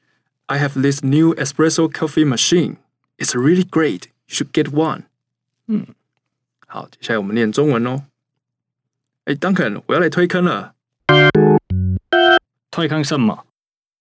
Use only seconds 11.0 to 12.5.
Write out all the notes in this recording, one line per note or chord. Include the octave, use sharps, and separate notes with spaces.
D3 F#4 D5 F5 C6 G6
D#3 G#3 F#4 G#4 A4
F#2
F4 E5 F#5 G6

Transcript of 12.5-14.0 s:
推坑什么？